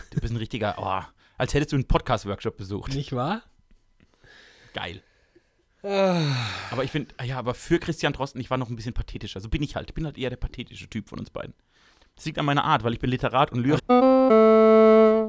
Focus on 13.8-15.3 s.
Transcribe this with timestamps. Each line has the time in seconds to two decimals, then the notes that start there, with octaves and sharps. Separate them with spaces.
13.89 B3
14.01 C4
14.30 A3